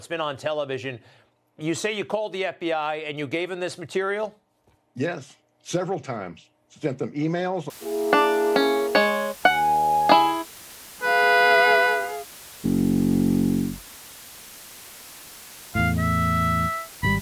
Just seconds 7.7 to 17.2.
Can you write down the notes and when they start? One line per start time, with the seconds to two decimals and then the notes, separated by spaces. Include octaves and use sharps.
7.83 A#3 E4 G#4
8.13 D4
8.56 C#4
8.95 G#3 C#5
9.45 D#2 F#5 G#5
10.09 E4 G#4
11.03 G#4 B4 F5
12.64 F#1
15.75 E2 A2 F5
15.98 E5
17.03 G#1 D3 G3 B5